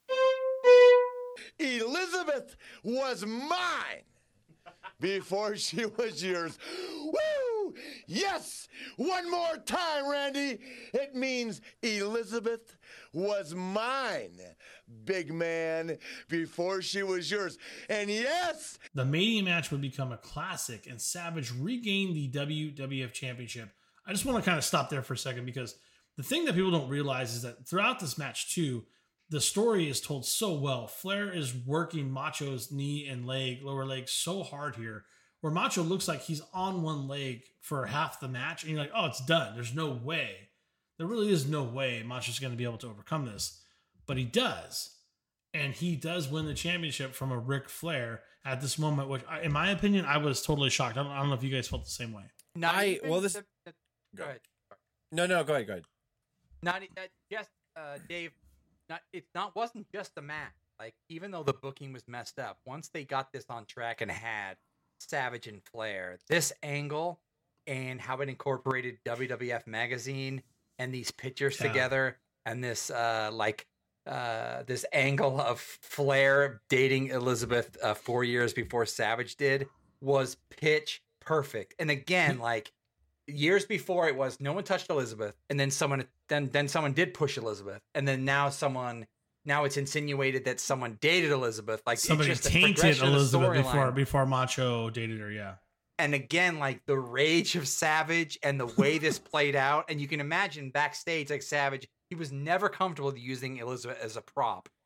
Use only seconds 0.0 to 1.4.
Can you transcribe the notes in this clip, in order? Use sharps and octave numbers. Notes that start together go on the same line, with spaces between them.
C5
B4